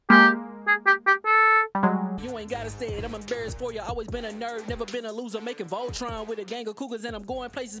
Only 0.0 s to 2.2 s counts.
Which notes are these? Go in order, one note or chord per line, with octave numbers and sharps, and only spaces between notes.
G#3 A#3 G4
G#4
G4
G4
A4
G3
F#3 G#3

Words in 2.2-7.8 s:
You ain't gotta say it. I'm embarrassed for you. Always been a nerd, never been a loser. Making Voltron with a gang of cougars, and I'm going places.